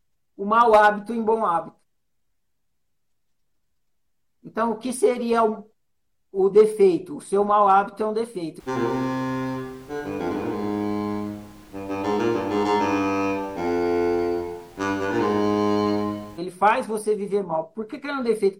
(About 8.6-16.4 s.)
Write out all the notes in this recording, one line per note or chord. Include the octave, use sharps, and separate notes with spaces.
C3
A#2
C3
D3
G2
F2
G#2
G2
A#2
G#2
G2
G2
G#2
A#2
G2
G#2
G#2
G2
F2
G2
G2
A#2
G#2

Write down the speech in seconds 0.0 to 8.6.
o mau hábito em bom hábito. Então, o que seria o, o defeito? O seu mau hábito é um defeito.